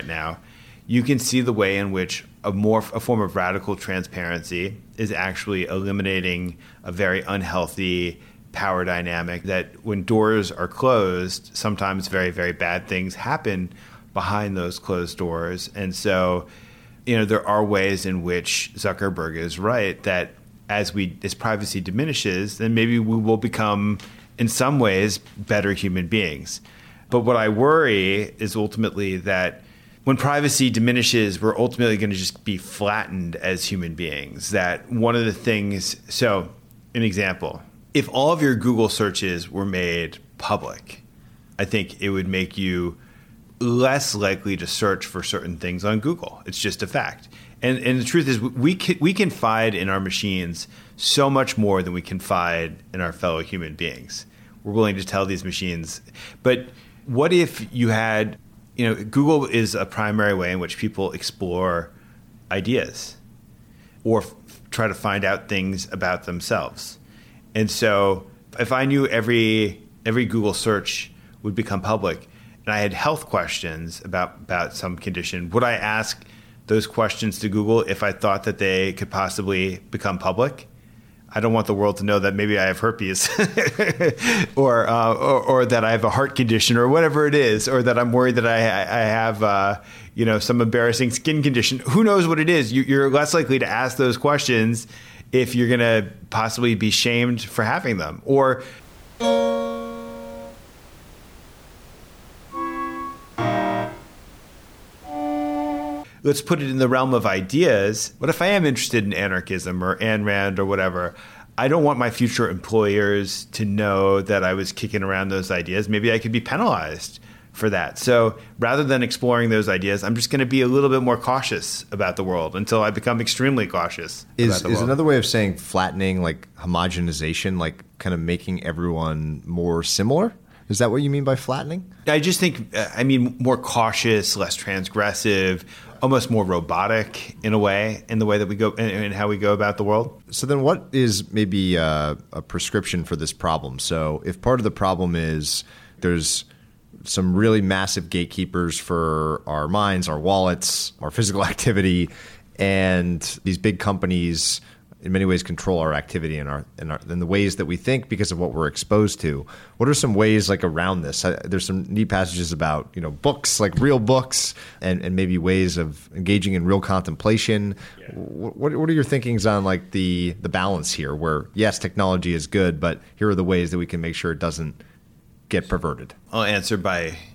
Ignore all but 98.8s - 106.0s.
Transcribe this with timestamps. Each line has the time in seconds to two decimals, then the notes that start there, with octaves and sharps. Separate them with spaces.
99.20 A#3 C#5
102.52 C4 E4 C#6
103.38 A#2 G3 D#4
105.06 D4 F#5